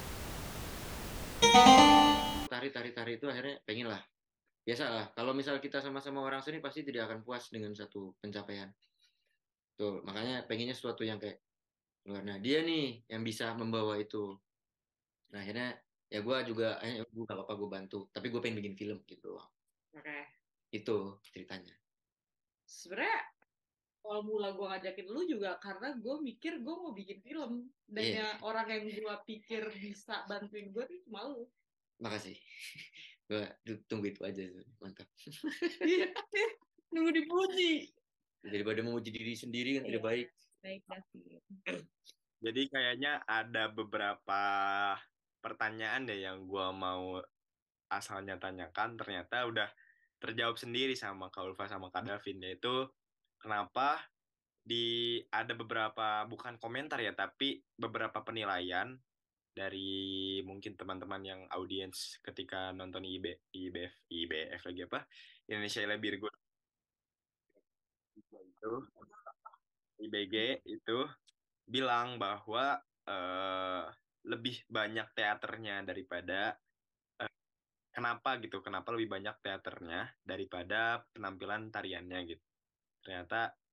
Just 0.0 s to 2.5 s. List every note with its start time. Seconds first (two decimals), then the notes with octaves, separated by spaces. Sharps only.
1.42 A#4
1.54 B3
1.66 C4
1.78 D4